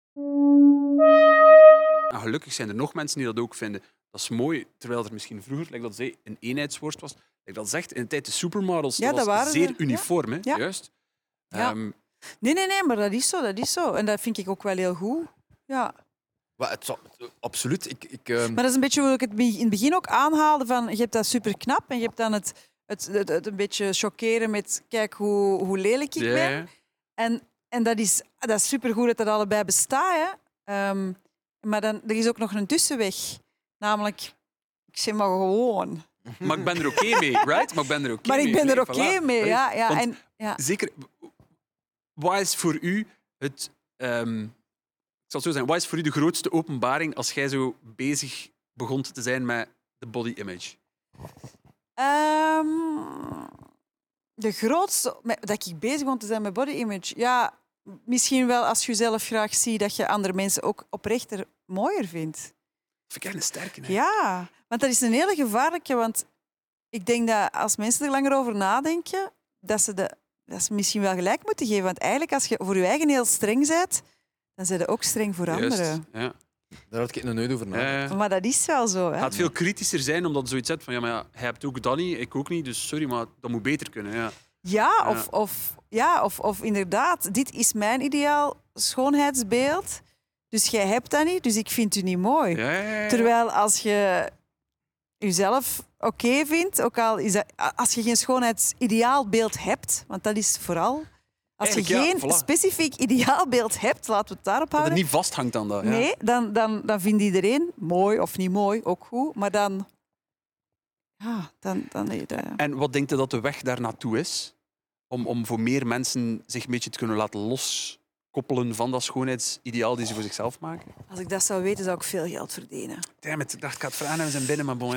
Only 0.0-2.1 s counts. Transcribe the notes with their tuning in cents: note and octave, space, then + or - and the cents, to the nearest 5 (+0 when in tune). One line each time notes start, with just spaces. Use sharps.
C#4 +45
D#5 +10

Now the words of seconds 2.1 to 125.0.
En gelukkig zijn er nog mensen die dat ook vinden. Dat is mooi, terwijl er misschien vroeger, like dat zei, een eenheidsworst was. Like dat zegt, in de tijd de supermodels, Ja, dat dat was zeer er, uniform. Juist. Ja. Ehm, Nee, nee, nee, maar dat is zo, dat is zo. En dat vind ik ook wel heel goed. Ja. Maar het absoluut. Ik, ik, ehm, Maar dat is een beetje hoe ik het in het begin ook aanhaalde. Van, je hebt dat super knap en je hebt dan het, het, het, het een beetje chockeren met kijk hoe, hoe lelijk ik ben. En, en dat is, dat is supergoed dat dat allebei bestaat. Hè. Ehm, maar dan, er is ook nog een tussenweg. Namelijk, ik zeg maar gewoon. Maar ik ben er oké mee, right? Maar ik ben er oké maar mee. ik ben er oké voilà. mee. Ja, ja. Want En, ja. Zeker. Wat is voor u het... ehm, ik zal zo zijn. Wat is voor u de grootste openbaring als jij zo bezig begon te zijn met de body image? Ehm, de grootste... Dat ik bezig ben te zijn met body image. Ja, misschien wel als je jezelf graag ziet dat je andere mensen ook oprechter mooier vindt. Vind ik echt een sterke. hè. Ja, want dat is een hele gevaarlijke. Want ik denk dat als mensen er langer over nadenken, dat ze, de, dat ze misschien wel gelijk moeten geven. Want eigenlijk, als je voor je eigen heel streng bent, dan zijn ze ook streng voor Juist, anderen. Ja. daar had ik nog nooit over nagedacht. Maar dat is wel zo. Hè? Het gaat veel kritischer zijn omdat je zoiets hebt van ja, maar ja, hij hebt ook dat niet, ik ook niet, dus sorry, maar dat moet beter kunnen. Ja. Ja, of, Of, ja of, of inderdaad, dit is mijn ideaal schoonheidsbeeld. Dus jij hebt dat niet, dus ik vind u niet mooi. Ja, ja, ja. Terwijl als je jezelf oké vindt, ook al is dat, als je geen schoonheidsideaalbeeld hebt, want dat is vooral. Als je geen voilà. specifiek ideaalbeeld hebt, laten we het daarop Dat het houden. niet vasthangt aan dat. Ja. Nee, dan, dan, dan vindt iedereen mooi of niet mooi, ook goed. Maar dan. Ja, dan. dan nee, dat- En wat denkt u dat de weg daar naartoe is? Om, om voor meer mensen zich een beetje te kunnen laten loskoppelen van dat schoonheidsideaal die ze voor zichzelf maken? Als ik dat zou weten, zou ik veel geld verdienen. Damn it, ik dacht, ik ga het vragen en we zijn binnen, maar bon, ja,